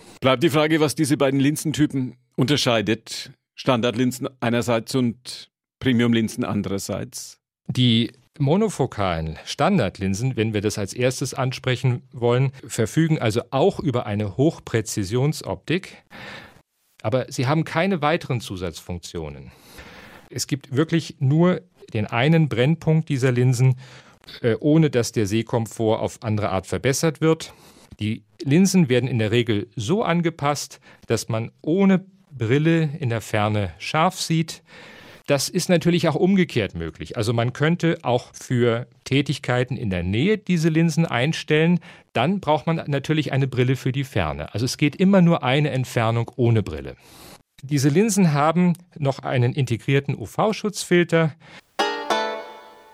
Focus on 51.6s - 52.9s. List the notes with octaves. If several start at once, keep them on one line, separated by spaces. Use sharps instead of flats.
D4 G#4 A#4
A3 A4 B4